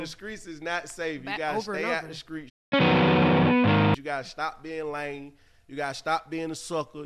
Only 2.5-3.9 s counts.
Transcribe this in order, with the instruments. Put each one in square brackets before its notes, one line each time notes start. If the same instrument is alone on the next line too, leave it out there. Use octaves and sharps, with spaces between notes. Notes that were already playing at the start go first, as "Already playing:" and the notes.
[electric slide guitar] C#4
F2 D#3 F#3 B3
G#2 D#3 A#3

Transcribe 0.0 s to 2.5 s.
The streets is not safe. You gotta stay out the streets.